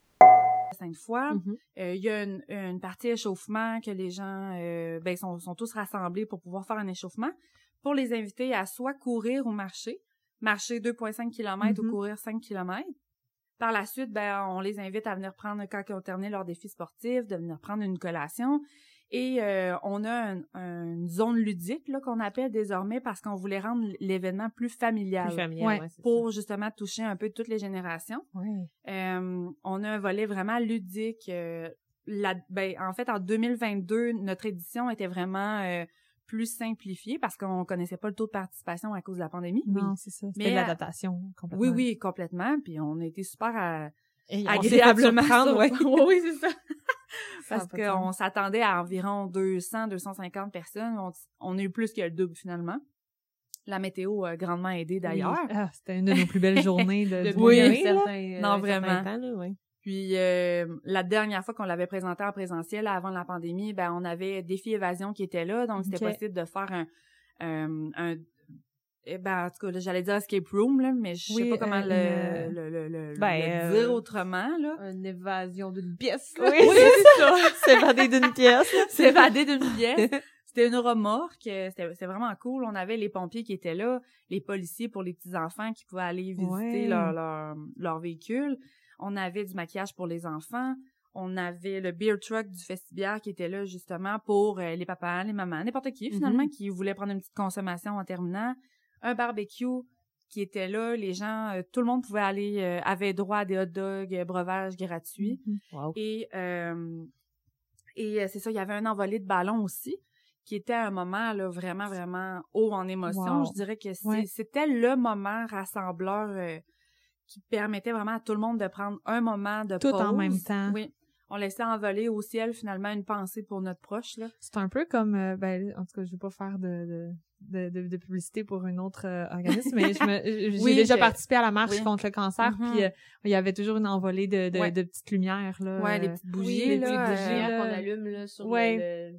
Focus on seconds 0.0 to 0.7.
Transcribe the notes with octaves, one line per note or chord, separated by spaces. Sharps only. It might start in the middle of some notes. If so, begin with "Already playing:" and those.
F#5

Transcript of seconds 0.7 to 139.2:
Sainte-Foy. Mhm. Euh, Il y a une, une partie échauffement que les gens euh, ben, sont, sont tous rassemblés pour pouvoir faire un échauffement. Pour les inviter à soit courir ou marcher. Marcher 2,5 km ou courir 5 km. Par la suite, ben, on les invite à venir prendre, quand ils ont terminé leur défi sportif, de venir prendre une collation. Et euh, on a un- une zone ludique là qu'on appelle désormais parce qu'on voulait rendre l'événement plus familial Plus familial, Ouais, pour justement toucher un peu toutes les générations. Ouais. Euh, on a un volet vraiment ludique. euh, la, ben, en fait, en 2022, notre édition était vraiment euh, plus simplifiée parce qu'on connaissait pas le taux de participation à cause de la pandémie. Non, c'est ça. C'était euh, l'adaptation, complètement. Oui, oui, complètement. Puis on a été super à, Et on s'est fait agréablement ouais. oui, c'est ça. Parce de qu'on s'attendait à environ 200, 250 personnes. On, on a eu plus que le double finalement. La météo a grandement aidé d'ailleurs. Oui. Ah, c'était une de nos plus belles journées de, du Oui. là. certain, euh, Non, certain vraiment. temps, là, ouais. Puis euh, la dernière fois qu'on l'avait présenté en présentiel avant la pandémie, ben on avait défi évasion qui était là, donc c'était possible de faire un un, un eh ben en tout cas là, j'allais dire escape room là, mais je sais Oui, pas comment euh, le, le, le, le- ben, le dire euh, autrement là. Une évasion d'une pièce. Oui, c'est ça. S'évader d'une pièce. s'évader d'une pièce. C'était une remorque, euh, c'était c'était vraiment cool. On avait les pompiers qui étaient là, les policiers pour les petits enfants qui pouvaient aller visiter Ouais. leur, leur leur véhicule. On avait du maquillage pour les enfants. On avait le beer truck du festibiaire qui était là justement pour euh, les papas, les mamans, n'importe qui finalement qui voulait prendre une petite consommation en terminant. Un barbecue qui était là, les gens, euh, tout le monde pouvait aller, euh, avait droit à des hot dogs, euh, breuvages gratuits. Wow. Et, euh, et c'est ça, il y avait un envolé de ballons aussi, qui était un moment là, vraiment, vraiment haut en émotion. Wow. Je dirais que Ouais. c'était le moment rassembleur qui permettait vraiment à tout le monde de prendre un moment de Tout pause. en même temps. Oui. On laissait envoler au ciel finalement une pensée pour notre proche. Là. C'est un peu comme, euh, ben, en tout cas, je vais pas faire de, de, de, de, de publicité pour une autre euh, organisme, mais je me, j'ai Oui, déjà je- participé à la marche oui. contre le cancer, puis euh, il y avait toujours une envolée de, de, Ouais. de petites lumières, là. Ouais, les petites bougies. les là, petites bougies, là. qu'on allume là, sur Ouais.